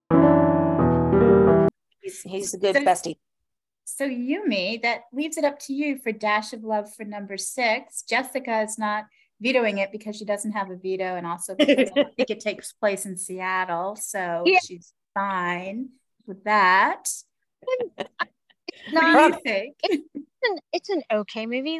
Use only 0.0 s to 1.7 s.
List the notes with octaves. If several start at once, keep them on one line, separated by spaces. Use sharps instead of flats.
F#2 E3 E4
D4
E2 B2
G3
A#3
G3
E3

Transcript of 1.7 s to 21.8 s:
He's he's a good So- bestie. So Yumi, that leaves it up to you for Dash of Love for number six. Jessica is not vetoing it because she doesn't have a veto, and also because I think it takes place in Seattle, so Yeah. she's fine with that. What do Not- you think? an, it's an okay movie.